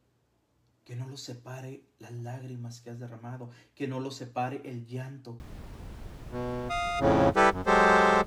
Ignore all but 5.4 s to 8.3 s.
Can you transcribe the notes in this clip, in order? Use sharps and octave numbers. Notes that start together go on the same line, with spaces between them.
B2
F5 D#6
F2 A2 C#3
G3 E4 G4 A4 B4
F#2
F#3 G#3 G4 A4 C5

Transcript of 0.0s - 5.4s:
que no lo separe las lágrimas que has derramado, que no lo separe el llanto